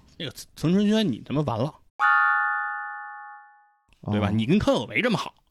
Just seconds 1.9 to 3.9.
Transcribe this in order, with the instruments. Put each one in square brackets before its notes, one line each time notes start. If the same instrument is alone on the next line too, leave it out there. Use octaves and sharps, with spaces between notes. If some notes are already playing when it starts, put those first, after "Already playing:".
[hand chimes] G#5 C#6 D#6 F6 F#6 A6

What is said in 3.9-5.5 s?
对吧？啊你跟康有为这么好，